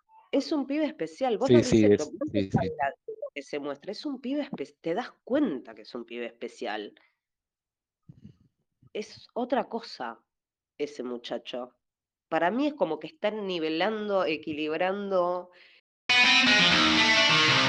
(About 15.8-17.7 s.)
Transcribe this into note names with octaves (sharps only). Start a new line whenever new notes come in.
B3
C4
G#3
F3
D#2
A3
D4
D#3
C2